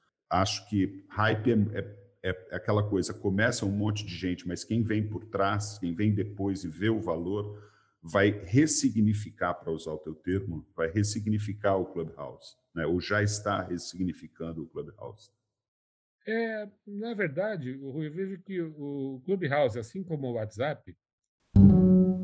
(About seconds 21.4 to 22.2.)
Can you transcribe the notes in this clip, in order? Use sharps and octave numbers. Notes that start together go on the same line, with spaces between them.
G2
D3
F#3